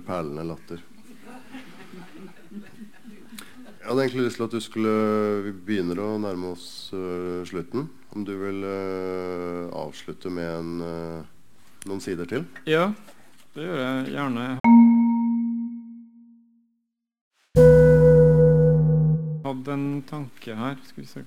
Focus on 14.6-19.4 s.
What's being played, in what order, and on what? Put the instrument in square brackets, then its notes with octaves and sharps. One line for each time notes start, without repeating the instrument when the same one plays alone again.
[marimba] A#3
[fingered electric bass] D#3 B3 [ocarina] B4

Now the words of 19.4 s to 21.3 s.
hadde en tanke her. Skal vi se,